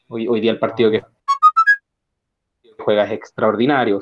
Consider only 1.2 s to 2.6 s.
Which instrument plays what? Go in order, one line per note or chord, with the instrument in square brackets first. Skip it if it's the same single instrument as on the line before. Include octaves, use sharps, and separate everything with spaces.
[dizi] C#6
D#6
E6
G#6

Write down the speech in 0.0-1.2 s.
Hoy, hoy día el partido que